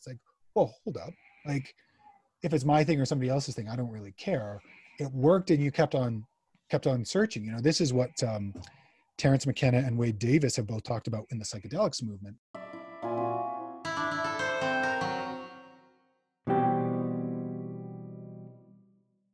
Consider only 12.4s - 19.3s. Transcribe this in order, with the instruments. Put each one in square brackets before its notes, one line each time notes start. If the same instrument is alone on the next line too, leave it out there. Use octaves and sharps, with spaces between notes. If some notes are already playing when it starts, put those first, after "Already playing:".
[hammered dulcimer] D5 E5
E4
A#2 E4 F4 G#5
C4 F#4
[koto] E4
D4
E4
A4
C5
C4
A#4
F#3
[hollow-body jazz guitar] B2 E3 G3 C4 G4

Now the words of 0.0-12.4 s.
It's like, well, hold up. Like, if it's my thing or somebody else's thing, I don't really care. It worked and you kept on kept on searching. You know, this is what um, Terence McKenna and Wade Davis have both talked about in the psychedelics movement.